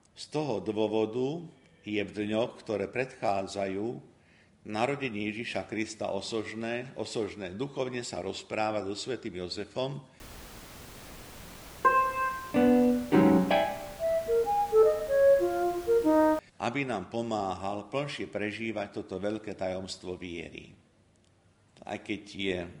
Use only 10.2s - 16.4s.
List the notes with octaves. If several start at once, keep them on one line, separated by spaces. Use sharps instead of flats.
C5
B3 D4
F#3 G#3 C#4 D#4 F#4 G4
D5 E5 G5 G#5
E5
A#4
G#5
A4
D#5
C#5
F4
A#4
D#4